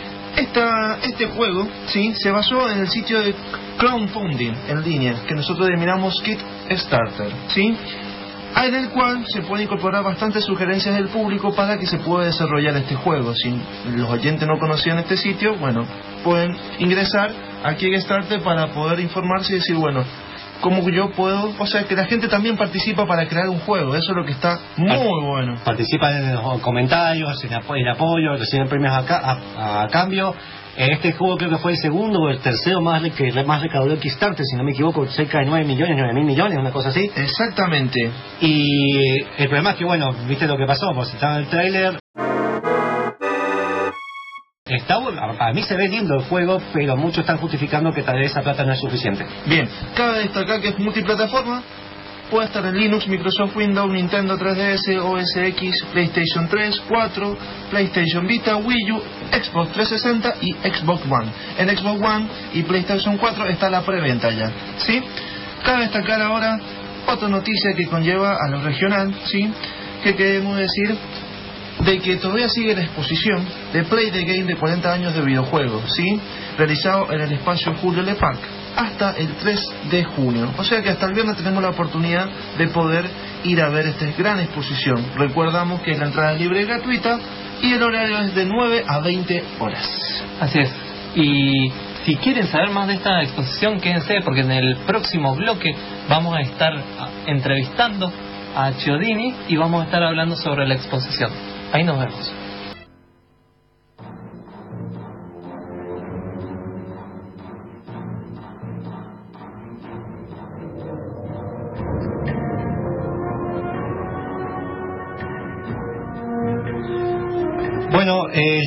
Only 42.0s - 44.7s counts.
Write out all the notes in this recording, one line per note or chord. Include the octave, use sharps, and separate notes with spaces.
F#2 C3 A3 D#4 F4
B2 E3 A3 A#3 G#4 B4
F#2 D4 G4 B4 A5 D#6
C#6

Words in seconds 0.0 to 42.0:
Esta, este juego ¿sí? se basó en el sitio de crowdfunding en línea que nosotros denominamos Kickstarter. ¿sí? en el cual se pueden incorporar bastantes sugerencias del público para que se pueda desarrollar este juego. Si los oyentes no conocían este sitio, bueno, pueden ingresar a Kickstarter para poder informarse y decir, bueno, cómo yo puedo, o sea, que la gente también participa para crear un juego, eso es lo que está muy bueno. Participan en los comentarios, en el apoyo, reciben premios a, a cambio este juego creo que fue el segundo o el tercero más que más recaudó el Kickstarter, si no me equivoco, cerca de 9 millones, 9 mil millones, una cosa así. Exactamente. Y el problema es que, bueno, viste lo que pasó, pues está en el tráiler,